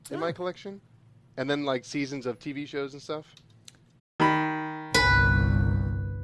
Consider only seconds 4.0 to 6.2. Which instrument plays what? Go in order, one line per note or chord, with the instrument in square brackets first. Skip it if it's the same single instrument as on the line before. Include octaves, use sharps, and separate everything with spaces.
[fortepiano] D#3 B5
[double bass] G1 C2 [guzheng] B4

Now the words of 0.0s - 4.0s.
Oh. my collection, and then like seasons of TV shows and stuff.